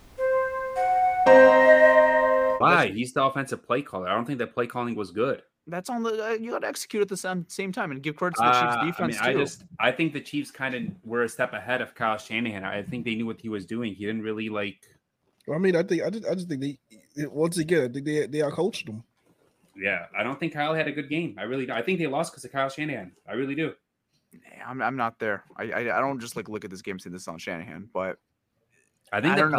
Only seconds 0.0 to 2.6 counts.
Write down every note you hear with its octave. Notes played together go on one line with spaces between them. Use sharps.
C5
F#5
C4 C5 D#5 A#5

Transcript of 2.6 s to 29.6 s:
Why? That's, He's the offensive play caller. I don't think that play calling was good. that's on the uh, you got to execute at the same, same time and give credit to the Chiefs Uh, I defense mean, I just I think the Chiefs kind of were a step ahead of Kyle Shanahan. I think they knew what he was doing. He didn't really like. I mean, I think I just I just think they once again I think they they outcoached them. Yeah, I don't think Kyle had a good game. I really. I think they lost because of Kyle Shanahan. I really do. Yeah, I'm, I'm not there. I, I I don't just like look at this game saying this is on Shanahan, but I think I the don't know.